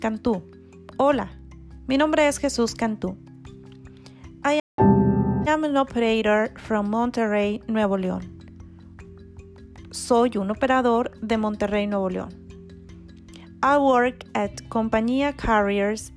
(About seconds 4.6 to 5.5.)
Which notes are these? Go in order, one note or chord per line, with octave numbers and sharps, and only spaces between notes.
E1 C2 G4 A5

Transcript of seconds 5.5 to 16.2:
am an operator from Monterrey, Nuevo León. Soy un operador de Monterrey, Nuevo León. I work at Compañía Carriers